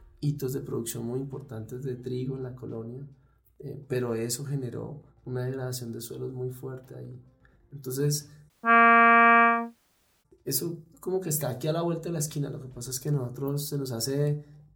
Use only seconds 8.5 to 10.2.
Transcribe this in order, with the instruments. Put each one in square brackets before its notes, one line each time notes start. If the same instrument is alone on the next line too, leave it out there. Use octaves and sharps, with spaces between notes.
[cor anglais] A#3